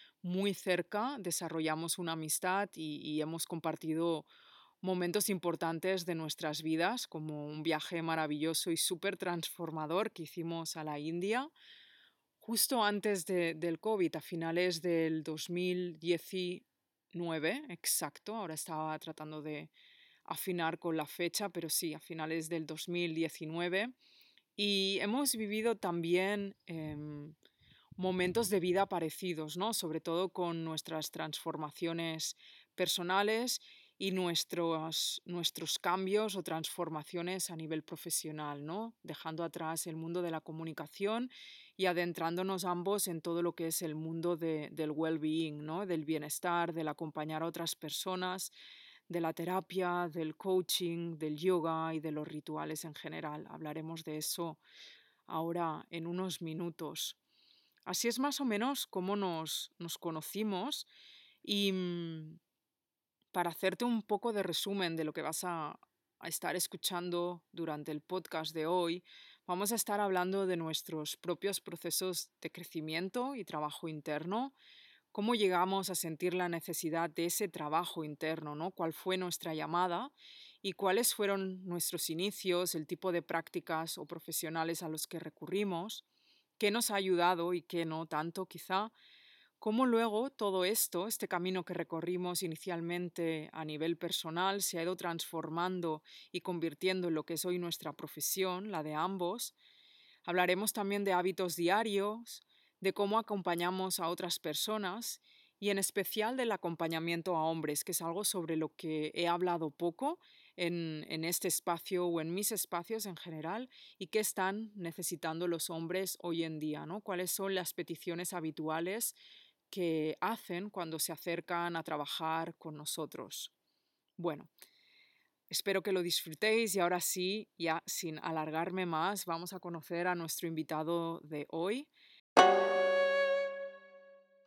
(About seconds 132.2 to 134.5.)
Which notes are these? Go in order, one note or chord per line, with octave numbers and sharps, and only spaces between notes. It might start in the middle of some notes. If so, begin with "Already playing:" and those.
G3 F#4 C#5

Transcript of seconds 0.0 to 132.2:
muy cerca, desarrollamos una amistad y, hemos compartido momentos importantes de nuestras vidas, como un viaje maravilloso y súper transformador que hicimos a la India justo antes del COVID, a finales del 2019, exacto, ahora estaba tratando de afinar con la fecha, pero sí, a finales del 2019 y hemos vivido también em, momentos de vida parecidos, ¿no? sobre todo con nuestras transformaciones personales y nuestros, nuestros cambios o transformaciones a nivel profesional, ¿no? dejando atrás el mundo de la comunicación y adentrándonos ambos en todo lo que es el mundo del well-being, ¿no? del bienestar, del acompañar a otras personas de la terapia, del coaching, del yoga y de los rituales en general. Hablaremos de eso ahora en unos minutos. Así es más o menos cómo nos, nos conocimos y mm, para hacerte un poco de resumen de lo que vas a, a estar escuchando durante el podcast de hoy, vamos a estar hablando de nuestros propios procesos de crecimiento y trabajo interno, cómo llegamos a sentir la necesidad de ese trabajo interno, ¿no? ¿Cuál fue nuestra llamada y cuáles fueron nuestros inicios, el tipo de prácticas o profesionales a los que recurrimos, qué nos ha ayudado y qué no tanto quizá, cómo luego todo esto, este camino que recorrimos inicialmente a nivel personal, se ha ido transformando y convirtiendo en lo que es hoy nuestra profesión, la de ambos. Hablaremos también de hábitos diarios, de cómo acompañamos a otras personas y en especial del acompañamiento a hombres, que es algo sobre lo que he hablado poco en, en, este espacio o en mis espacios en general y qué están necesitando los hombres hoy en día, ¿no? ¿Cuáles son las peticiones habituales que hacen cuando se acercan a trabajar con nosotros? Bueno, espero que lo disfrutéis y ahora sí, ya sin alargarme más, vamos a conocer a nuestro invitado de hoy.